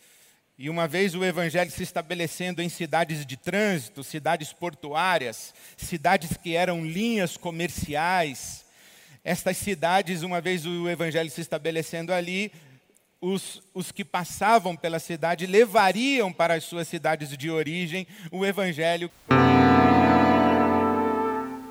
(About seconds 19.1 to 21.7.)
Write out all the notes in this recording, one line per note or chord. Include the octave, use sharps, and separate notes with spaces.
F#2 C3 A#3 B3 D4 E4 A4